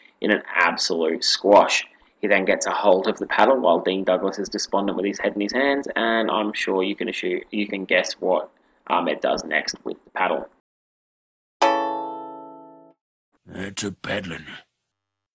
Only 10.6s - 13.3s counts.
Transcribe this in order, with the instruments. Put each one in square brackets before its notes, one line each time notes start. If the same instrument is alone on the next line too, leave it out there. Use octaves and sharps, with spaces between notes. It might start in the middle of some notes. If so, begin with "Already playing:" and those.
[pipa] C#3 E3 C#4 A4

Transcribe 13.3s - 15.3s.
That's a paddling.